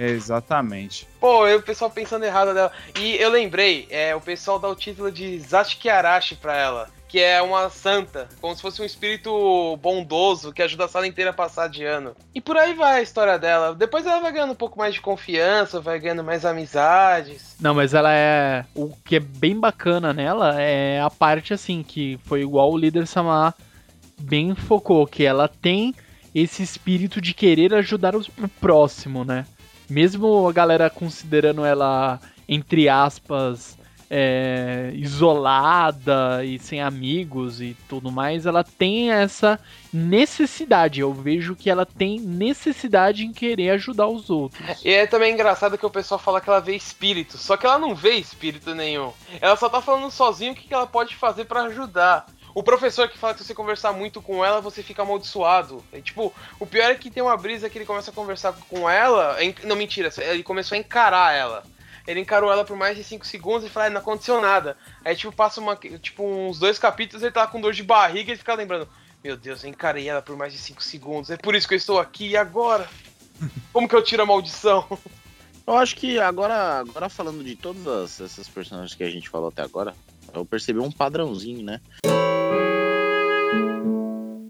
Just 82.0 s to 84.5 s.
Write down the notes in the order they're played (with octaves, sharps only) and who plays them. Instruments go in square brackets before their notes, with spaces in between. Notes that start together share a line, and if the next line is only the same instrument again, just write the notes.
[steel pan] E3 A4 C5 [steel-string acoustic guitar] E4 G4 C#5
[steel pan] F#3 [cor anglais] G#4
[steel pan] A3
A3